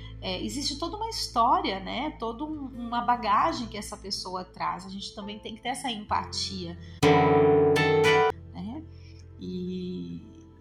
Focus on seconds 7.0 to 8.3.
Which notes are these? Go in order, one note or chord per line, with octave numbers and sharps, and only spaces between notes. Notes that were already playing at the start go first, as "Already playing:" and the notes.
F#2 D3 E3 F#3 G3
D#3 A4 A5 A#5
A#4 B4 D5 E5 F#5 G5